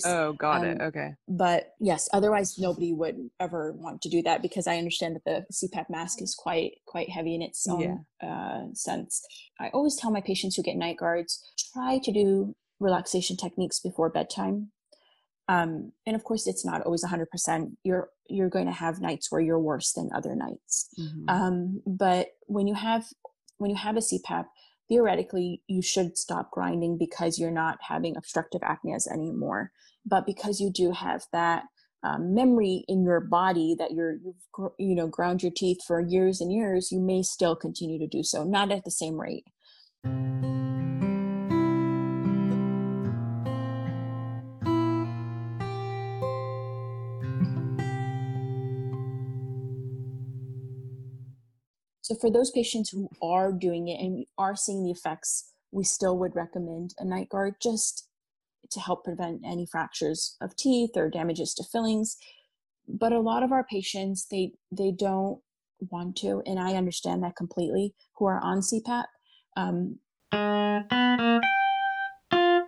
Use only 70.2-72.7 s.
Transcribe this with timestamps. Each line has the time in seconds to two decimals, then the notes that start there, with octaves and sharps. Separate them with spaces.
70.33 G#3
70.92 B3
71.19 A#3
71.43 G5
72.33 F4